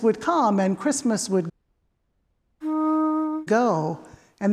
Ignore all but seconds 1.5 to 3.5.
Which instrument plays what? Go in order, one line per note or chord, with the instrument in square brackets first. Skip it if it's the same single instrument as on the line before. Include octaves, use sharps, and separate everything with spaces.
[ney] D#4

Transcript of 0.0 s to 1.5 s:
would come and Christmas would